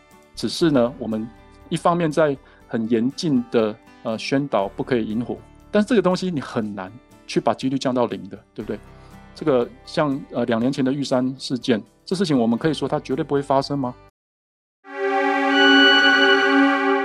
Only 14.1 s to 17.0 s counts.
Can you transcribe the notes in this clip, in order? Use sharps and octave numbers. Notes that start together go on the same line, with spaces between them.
C#4 G4
F#6